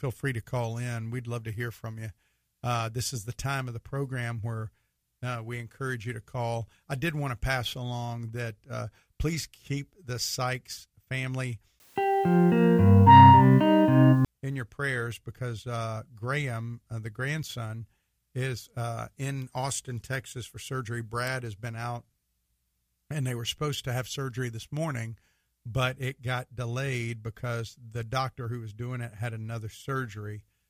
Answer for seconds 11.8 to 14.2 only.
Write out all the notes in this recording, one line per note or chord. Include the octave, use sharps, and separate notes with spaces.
G4
F3
A#3
G2
C3 A#5
G3
D#4
C3